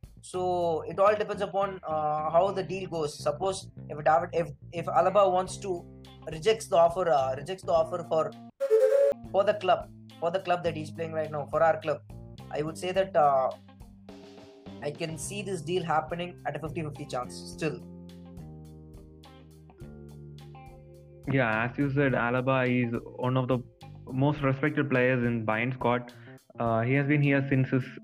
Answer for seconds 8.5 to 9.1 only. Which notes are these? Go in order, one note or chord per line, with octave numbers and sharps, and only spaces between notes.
C#5
A4
C5
C#5